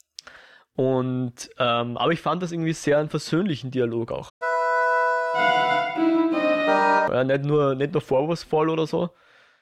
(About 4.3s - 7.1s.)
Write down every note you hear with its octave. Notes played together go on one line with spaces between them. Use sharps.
B4 E5
F5 F#5
D#4 E4
C4 D4 D#5
G3 G4 A#4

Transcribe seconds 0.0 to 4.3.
Und, ähm, aber ich fand das irgendwie sehr einen versöhnlichen Dialog auch.